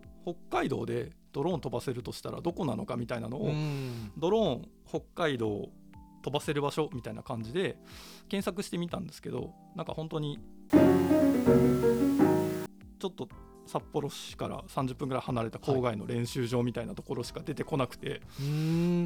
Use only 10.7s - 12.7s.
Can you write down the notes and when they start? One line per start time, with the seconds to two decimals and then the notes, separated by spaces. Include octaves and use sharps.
10.73 F#2 C#3 F3 D#4
10.86 F#4
11.10 D#4
11.21 C#4
11.34 B3
11.46 C#2 B2 F#3 A#3
11.64 B3
11.82 A#3
12.00 C#4
12.19 G#2 D#3 F#3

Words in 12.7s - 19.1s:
ちょっと 札幌市から30分ぐらい離れた郊外の練習場みたいなところしか出てこなくて、うん。